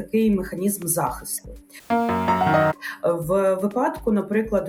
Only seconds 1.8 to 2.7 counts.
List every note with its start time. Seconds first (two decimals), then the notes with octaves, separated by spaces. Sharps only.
1.90 A#3
2.09 F#2
2.28 F#2 A#5
2.41 F#5
2.46 D#3
2.54 D#5